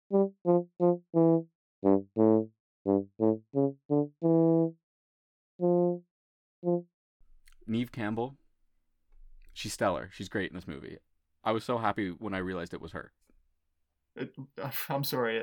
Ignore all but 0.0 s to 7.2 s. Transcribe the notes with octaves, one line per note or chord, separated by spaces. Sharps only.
G3
F3
F3
E3
G2
A2
G2
A2
C#3
D3
E3
F3
F3